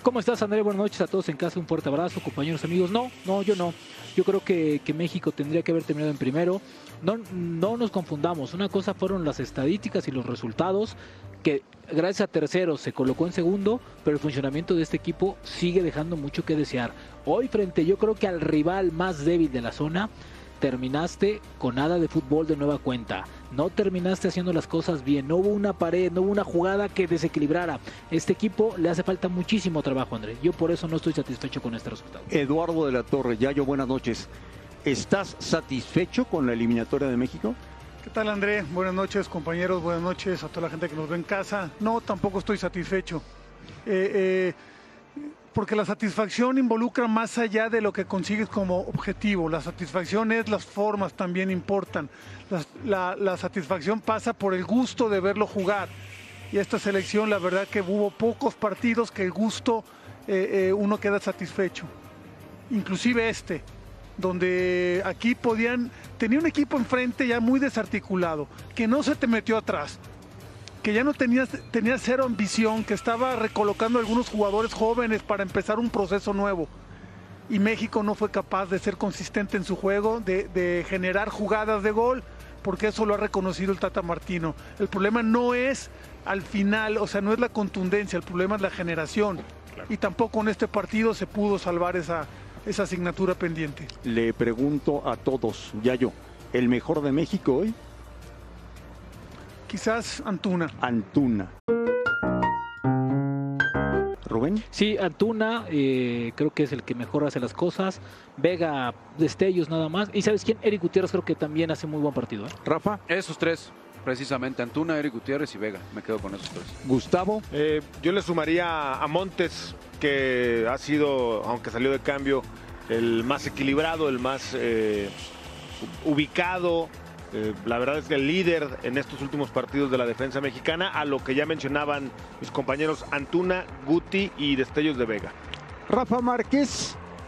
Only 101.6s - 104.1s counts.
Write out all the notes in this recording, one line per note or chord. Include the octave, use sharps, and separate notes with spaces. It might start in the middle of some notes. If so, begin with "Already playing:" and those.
A#3
B4
F6
B1
A#5
C3
C#3
G6
C#2
G4